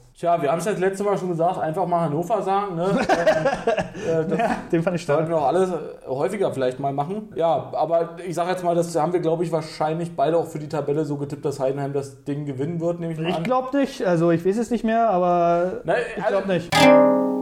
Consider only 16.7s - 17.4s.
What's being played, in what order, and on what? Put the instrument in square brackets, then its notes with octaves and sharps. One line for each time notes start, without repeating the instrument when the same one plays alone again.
[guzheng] G3
G#4
D#4
D4
C4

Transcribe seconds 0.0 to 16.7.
Tja, wir haben es ja das letzte Mal schon gesagt, einfach mal Hannover sagen. Ne? ähm, äh, ja, den fand ich stark. Sollten wir auch alles äh, häufiger vielleicht mal machen. Ja, aber ich sage jetzt mal, das haben wir, glaube ich, wahrscheinlich beide auch für die Tabelle so getippt, dass Heidenheim das Ding gewinnen wird, nehme ich mal Ich glaube nicht, also ich weiß es nicht mehr, aber Nein, ich glaube also, nicht.